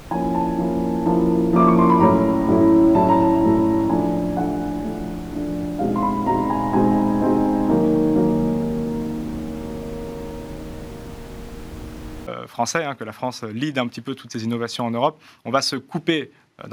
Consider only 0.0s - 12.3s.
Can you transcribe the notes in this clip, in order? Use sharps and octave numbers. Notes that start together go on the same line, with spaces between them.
F3 A#3 C#4 E4 G#5
A5
F3 A#3 C#4 E4
F3 A#3 C#4 E4 A5
F3 A#3 C#4 E4 D6
C#6
C6
B5
A2 F#3 A3 C#4 E4 A#5
A2 F#3 A3 C#4 E4
A2 F#3 A3 C#4 E4 A5
A#5
A5
A2 F#3 A3 C#4 E4
F3 A3 D4 G#5
F3 A3 D4 F#5
F3 A3 D4
F3 A3 D4
B2 G#3 C4 D#4 F5
C6
B5
B2 G#3 C4 D#4 A#5
G#5
B2 G#3 C4 D#4 G#5
B2 G#3 C4 D#4
D#3 F#3 A#3 D#4
D#3 F#3 A#3 D#4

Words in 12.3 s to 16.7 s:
français, hein, que la France lead un petit peu toutes ces innovations en Europe. On va se couper